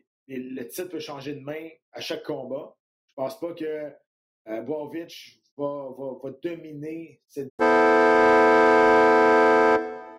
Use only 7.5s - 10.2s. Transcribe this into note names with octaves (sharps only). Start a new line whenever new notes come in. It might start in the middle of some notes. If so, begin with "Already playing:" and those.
B3 E4 A4 C5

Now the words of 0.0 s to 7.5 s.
le titre peut changer de main à chaque combat. Je pense pas que euh, va, dominer cette